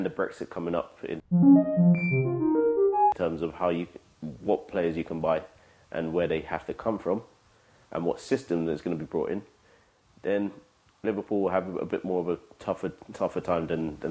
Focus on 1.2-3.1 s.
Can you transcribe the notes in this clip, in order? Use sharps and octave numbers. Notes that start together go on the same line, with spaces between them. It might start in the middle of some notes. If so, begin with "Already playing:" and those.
F3
C#4
D#5
F3
D7
C3
F4
D#4
A#4
G4
G#5